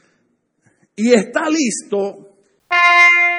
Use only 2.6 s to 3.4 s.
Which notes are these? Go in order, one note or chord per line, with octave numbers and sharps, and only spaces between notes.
F4